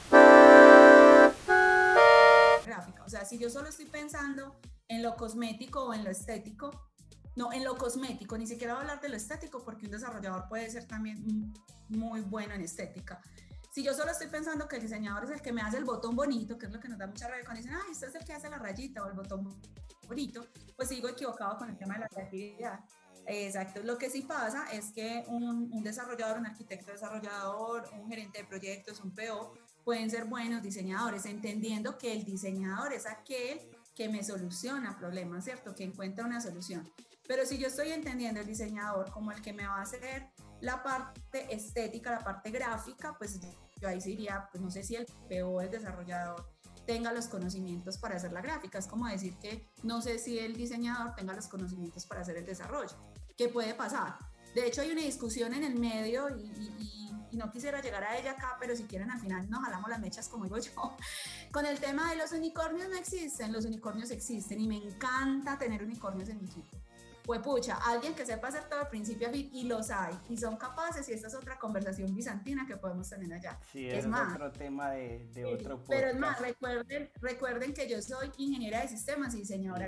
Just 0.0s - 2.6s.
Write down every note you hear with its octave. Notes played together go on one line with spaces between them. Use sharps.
C4 D4 E4 G4 A4
F#4 G#4
A#4 D5 D#5 F5